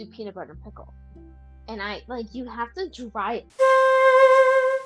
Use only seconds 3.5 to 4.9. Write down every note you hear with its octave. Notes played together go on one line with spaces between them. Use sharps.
C5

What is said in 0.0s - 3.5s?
do peanut butter and pickle. And I like you have to dry